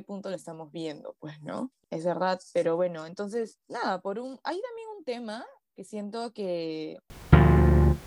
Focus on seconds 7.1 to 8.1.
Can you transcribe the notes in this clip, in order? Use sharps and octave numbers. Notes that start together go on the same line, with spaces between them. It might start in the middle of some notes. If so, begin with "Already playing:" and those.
D2 A#2 F3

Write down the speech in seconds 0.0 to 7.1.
punto lo estamos viendo, pues, ¿no? Es verdad, pero bueno, entonces, nada, por un, hay también un tema que siento que